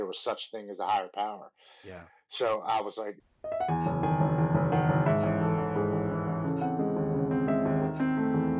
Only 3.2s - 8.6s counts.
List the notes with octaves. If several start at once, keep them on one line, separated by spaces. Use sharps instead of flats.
D#5
E5
F#5
E2 G#5
F#1
D#3 G#5
F#1
E2
F#1
D#3 F#5
F#1
G#2 E5
A1
E3 A4
A1
G#2 G#4
A1
E3
A1
C#3 A4
C4 F#5
G#3
D#2
C#3
C4
G#3 E5
D#2
D#3
C4
A3
E2